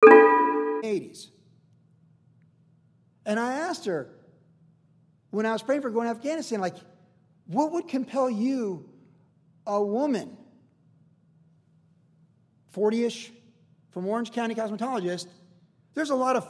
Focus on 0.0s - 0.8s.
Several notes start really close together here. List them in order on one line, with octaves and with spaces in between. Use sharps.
A4 D4 F4